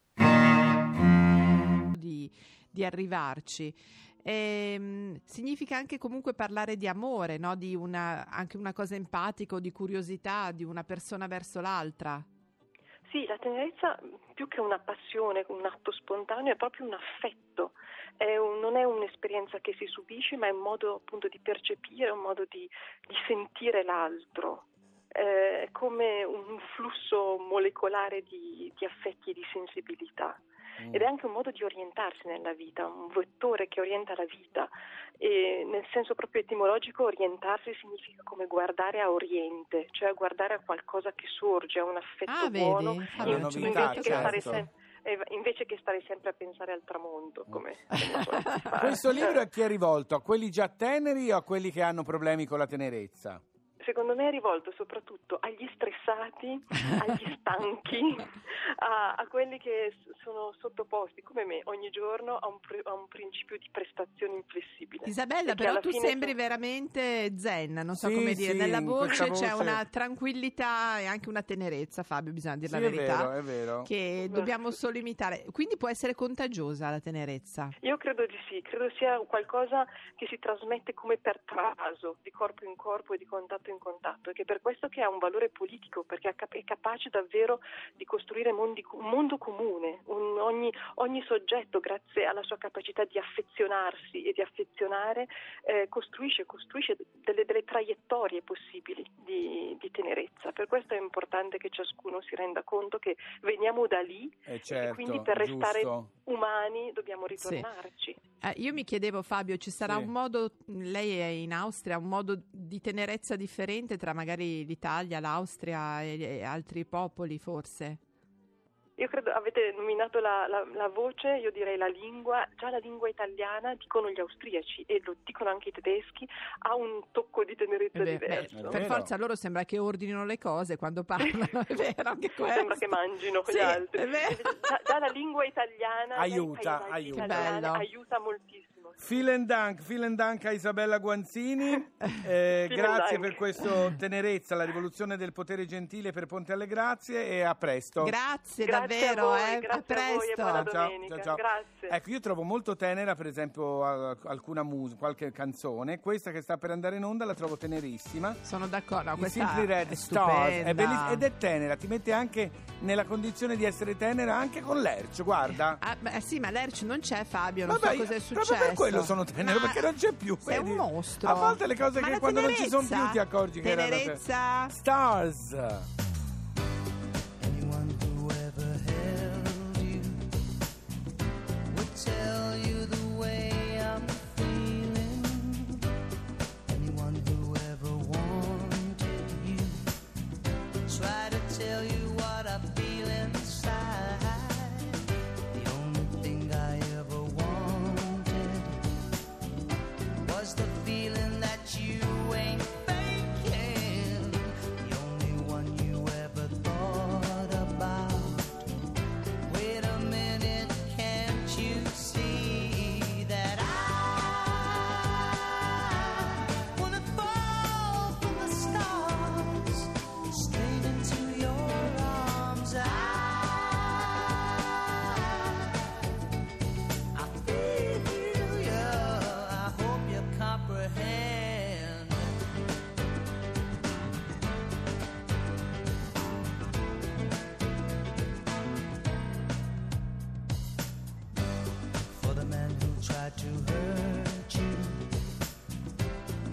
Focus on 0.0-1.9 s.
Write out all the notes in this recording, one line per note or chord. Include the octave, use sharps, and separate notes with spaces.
A#2 D#3
F2 F3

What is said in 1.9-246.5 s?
di, di arrivarci. ehm, significa anche comunque parlare di amore, no? di una, anche una cosa empatica o di curiosità di una persona verso l'altra. Sì, la tenerezza più che una passione, un atto spontaneo, è proprio un affetto, È un- non è un'esperienza che si subisce, ma è un modo appunto di percepire, un modo di, di sentire l'altro. Eh, È come un flusso molecolare di, di affetti e di sensibilità. Mm. Ed è anche un modo di orientarsi nella vita, un vettore che orienta la vita. E nel senso proprio etimologico, orientarsi significa come guardare a oriente, cioè guardare a qualcosa che sorge, a un affetto Ah, vedi? buono, Una non ci novità, invece, che certo. sem- eh, invece che stare sempre a pensare al tramonto, come come soliti fare. Questo libro a chi è rivolto? A quelli già teneri o a quelli che hanno problemi con la tenerezza? Secondo me è rivolto soprattutto agli stressati, agli stanchi, a, a quelli che sono sottoposti, come me, ogni giorno a un, a un principio di prestazione inflessibile. Isabella, però tu sembri sono- veramente zen, non so Sì, come dire, sì, nella voce questa c'è voce- una tranquillità e anche una tenerezza, Fabio, bisogna dire Sì, la è verità. vero, è vero. Che dobbiamo solo imitare. Quindi può essere contagiosa la tenerezza. Io credo di sì, credo sia qualcosa che si trasmette come per traso, di corpo in corpo e di contatto in contatto, e che per questo che ha un valore politico, perché è cap- è capace davvero di costruire mondi- un mondo comune, un- ogni, ogni soggetto, grazie alla sua capacità di affezionarsi e di affezionare, eh, costruisce, costruisce delle, delle traiettorie possibili di, di tenerezza. Per questo è importante che ciascuno si renda conto che veniamo da lì Eh, e che certo, quindi per restare giusto. umani dobbiamo Sì. Eh, io mi chiedevo, Fabio, ci sarà Sì. un modo, lei è in Austria, un modo di tenerezza differente tra magari l'Italia, l'Austria e, e altri popoli, forse? Io credo, avete nominato la, la- la voce, io direi la lingua, già la lingua italiana, dicono gli austriaci e lo dicono anche i tedeschi, ha un tocco di tenerezza Eh beh, beh, diverso. È per forza loro sembra che ordinino le cose quando parlano, è vero anche questo. Sembra che mangino Sì, gli altri. Già, già la lingua italiana, Aiuta, lei fa i- aiuta. italiana, Bello. aiuta moltissimo. Vielen Dank, vielen Dank a Isabella Guanzini. Eh, grazie Dank. per questo tenerezza, la rivoluzione del potere gentile per Ponte alle Grazie e a presto. Grazie, Grazie davvero, a voi, eh. grazie a a voi e presto. buona Ciao, ciao, ciao. grazie. Ecco, io trovo molto tenera, per esempio, a- alcuna musica, qualche canzone. Questa che sta per andare in onda la trovo tenerissima. Sono d'accordo, no, questa Simply Red è Stars stupenda. è belliss- ed è tenera, ti mette anche nella condizione di essere tenera anche con l'ercio, guarda. Ah, beh, sì, ma l'Erci non c'è Fabio, non Vabbè, so cos'è io- successo. Quello sono tenero, Ma perché non c'è più. Sei vedi? un mostro. A volte le cose Ma che quando non ci sono più ti accorgi che erano te- Tenerezza. Stars. nothing.